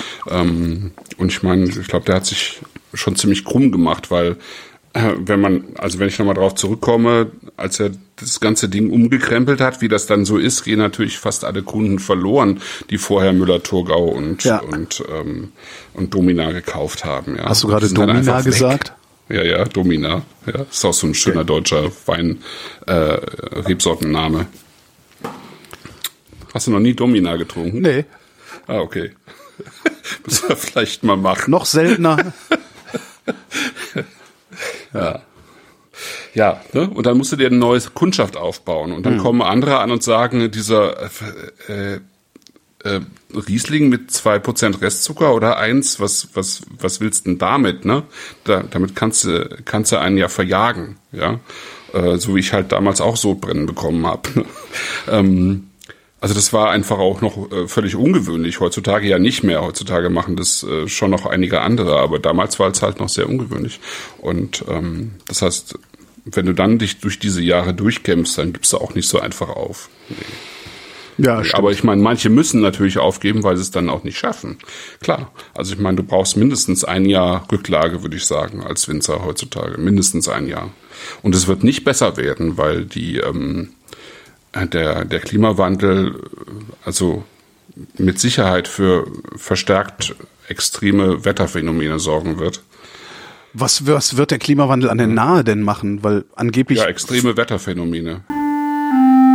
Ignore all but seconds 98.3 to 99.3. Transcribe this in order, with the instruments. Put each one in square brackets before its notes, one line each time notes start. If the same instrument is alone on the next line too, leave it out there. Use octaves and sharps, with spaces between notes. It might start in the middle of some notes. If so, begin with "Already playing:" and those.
Already playing: [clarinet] D4
C4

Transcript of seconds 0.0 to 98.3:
Ähm, und ich meine, ich glaube, der hat sich schon ziemlich krumm gemacht, weil äh, wenn man, also wenn ich nochmal drauf zurückkomme, als er das ganze Ding umgekrempelt hat, wie das dann so ist, gehen natürlich fast alle Kunden verloren, die vorher Müller-Thurgau und, Ja. und, ähm, und Domina gekauft haben. Ja. Hast du gerade Domina gesagt? Ja, ja, Domina. Ja, ist auch so ein schöner deutscher Wein, äh, Rebsortenname. Hast du noch nie Domina getrunken? Nee, Ah, okay. Müssen wir vielleicht mal machen. noch seltener. Ja, ne? und dann musst du dir eine neue Kundschaft aufbauen. Und dann Hm. kommen andere an und sagen, dieser äh, äh, äh, Riesling mit zwei Prozent Restzucker oder eins, was, was, was willst denn damit, ne? Da, damit kannst du, kannst du einen ja verjagen, ja. Äh, so wie ich halt damals auch Sodbrennen bekommen habe. ähm, also das war einfach auch noch äh, völlig ungewöhnlich. Heutzutage ja nicht mehr. Heutzutage machen das äh, schon noch einige andere, aber damals war es halt noch sehr ungewöhnlich. Und ähm, das heißt, wenn du dann dich durch diese Jahre durchkämpfst, dann gibst du auch nicht so einfach auf. Ja, stimmt. Aber ich meine, manche müssen natürlich aufgeben, weil sie es dann auch nicht schaffen. Klar. Also ich meine, du brauchst mindestens ein Jahr Rücklage, würde ich sagen, als Winzer heutzutage. Mindestens ein Jahr. Und es wird nicht besser werden, weil die ähm, der, der Klimawandel äh, also mit Sicherheit für verstärkt extreme Wetterphänomene sorgen wird. Was, was wird der Klimawandel an der Nahe denn machen? Weil angeblich Ja, extreme Wetterphänomene.